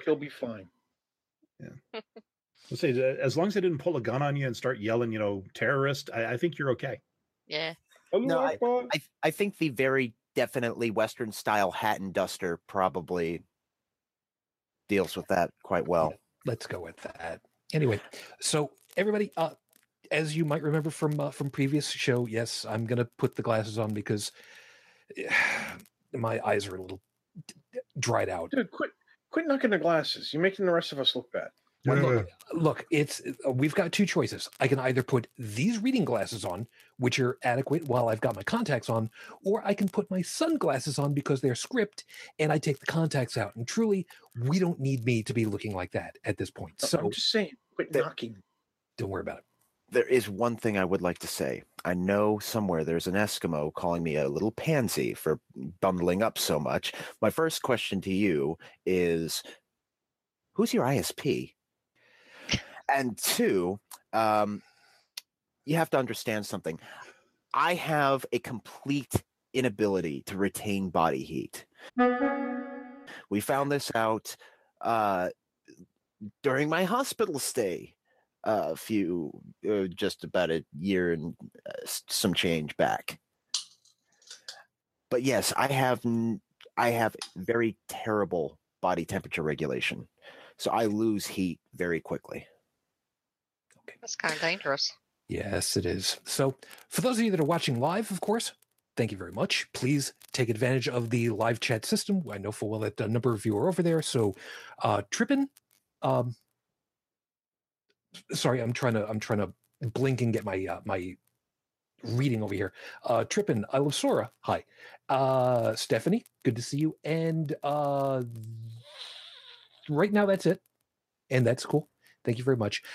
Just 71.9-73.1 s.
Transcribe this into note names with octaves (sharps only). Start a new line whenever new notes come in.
B3
C#4